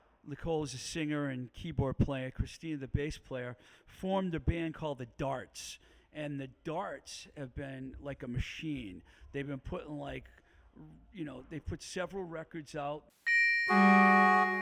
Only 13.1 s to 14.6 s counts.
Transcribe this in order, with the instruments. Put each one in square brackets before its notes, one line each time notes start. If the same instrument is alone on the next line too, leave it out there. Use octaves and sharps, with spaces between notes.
[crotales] A#6 D7
[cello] G3 [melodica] F#4 G#4